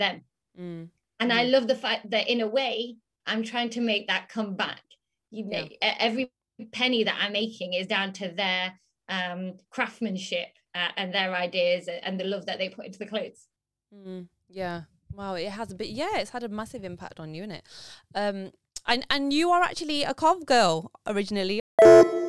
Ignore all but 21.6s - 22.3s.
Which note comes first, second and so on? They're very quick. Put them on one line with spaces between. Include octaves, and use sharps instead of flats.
E5 A4 F4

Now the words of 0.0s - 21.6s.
them, mm. and mm. I love the fact that in a way I'm trying to make that come back. You know, yeah. every penny that I'm making is down to their um, craftsmanship uh, and their ideas and the love that they put into the clothes. Mm. Yeah, Wow, it has a bit. Yeah, it's had a massive impact on you, isn't it? Um, and and you are actually a Cov girl originally,